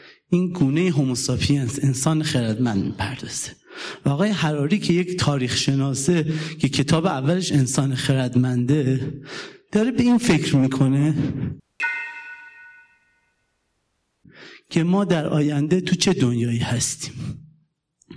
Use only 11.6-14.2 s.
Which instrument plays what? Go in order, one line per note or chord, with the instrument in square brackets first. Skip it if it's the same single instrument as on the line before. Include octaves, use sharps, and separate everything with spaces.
[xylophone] A#5 F#6 A#6 C7 D#7 E7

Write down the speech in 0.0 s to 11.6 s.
این گونه هوموساپینس انسان خردمند می‌پردازه. و آقای حراری که یک تاریخ شناسه که کتاب اولش انسان خردمنده داره به این فکر می‌کنه